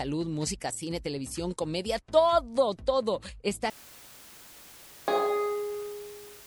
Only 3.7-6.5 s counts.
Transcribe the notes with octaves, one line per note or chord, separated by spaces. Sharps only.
G#4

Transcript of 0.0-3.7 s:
salud, música, cine, televisión, comedia, todo, todo está